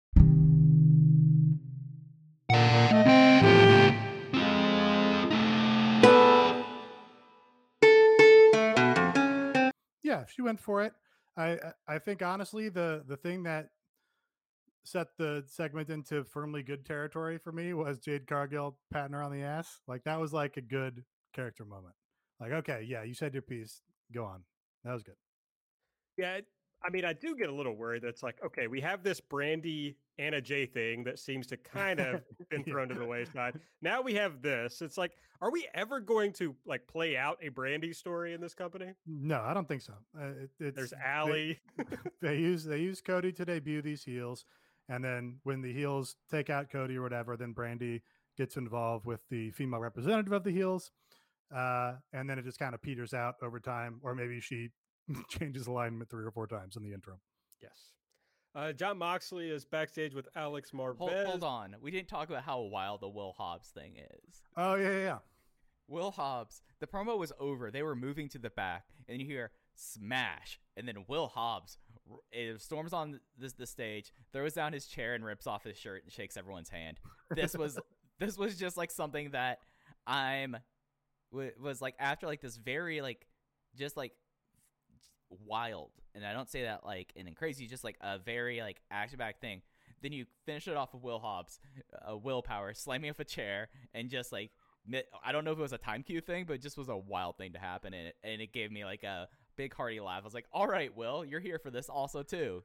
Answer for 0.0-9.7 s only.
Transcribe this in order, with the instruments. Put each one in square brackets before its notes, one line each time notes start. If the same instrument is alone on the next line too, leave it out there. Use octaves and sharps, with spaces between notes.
[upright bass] C3 D#3
[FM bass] A#2 [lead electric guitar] D5 F#5
[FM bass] A#2
[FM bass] A3 [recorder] D#5
[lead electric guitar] C#2 G5 [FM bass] C4
[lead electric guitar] E2 F3 [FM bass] A2 [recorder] G4
[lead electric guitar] C#2 A#2
[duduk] G#3 [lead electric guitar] C4 F4
[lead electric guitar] A3 D#4
[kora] B3 [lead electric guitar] G#4 D5 [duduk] A4 [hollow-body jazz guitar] B4
[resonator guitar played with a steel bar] A4
A4
A3
B2
F2
C#4
C4